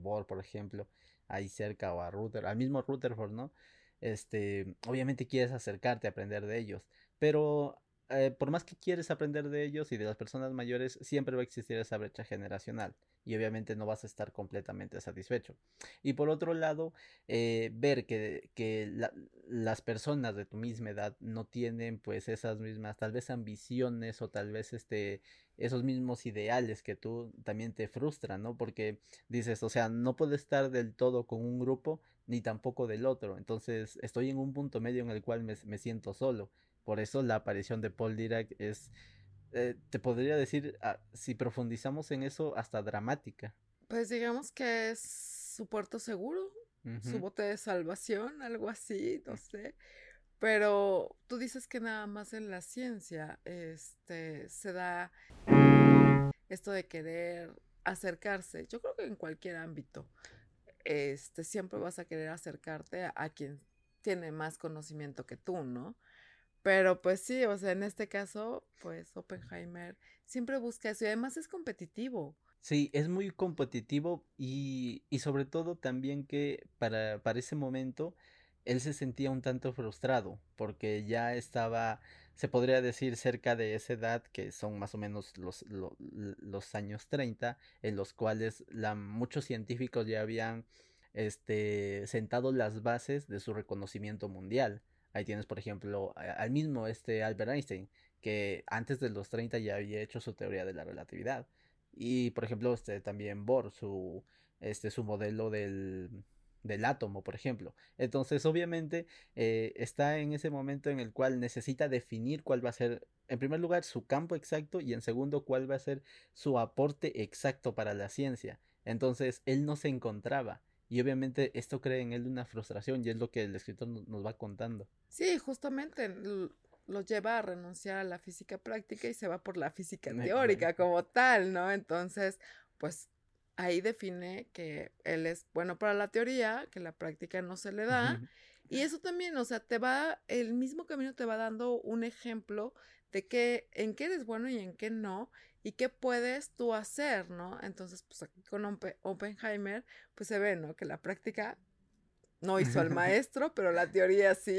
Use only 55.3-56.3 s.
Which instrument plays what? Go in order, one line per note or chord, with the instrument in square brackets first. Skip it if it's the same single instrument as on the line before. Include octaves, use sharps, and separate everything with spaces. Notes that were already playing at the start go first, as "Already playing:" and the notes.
[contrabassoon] D#1 [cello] C#3